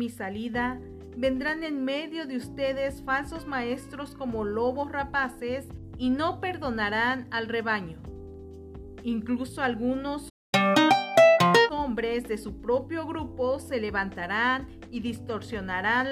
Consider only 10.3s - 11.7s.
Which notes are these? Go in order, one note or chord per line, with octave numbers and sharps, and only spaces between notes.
G3
D#4
G5
E5
F3
A#4